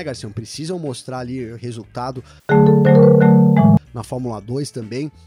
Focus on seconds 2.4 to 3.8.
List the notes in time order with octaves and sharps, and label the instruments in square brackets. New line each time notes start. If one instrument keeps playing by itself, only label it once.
[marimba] D3 F#3 A3 G#4
A4
D3 F#3 A3 C5
A#4
B4
D3 F#3 A3
A2 E3 G#3